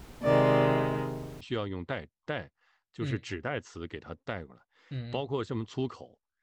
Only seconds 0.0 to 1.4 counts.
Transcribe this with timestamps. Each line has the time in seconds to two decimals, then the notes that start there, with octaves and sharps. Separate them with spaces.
0.23 C3 D#3 G#3 D5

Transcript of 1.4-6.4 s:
须要用代代，就是嗯。指代词给它带过来，嗯。包括什么粗口，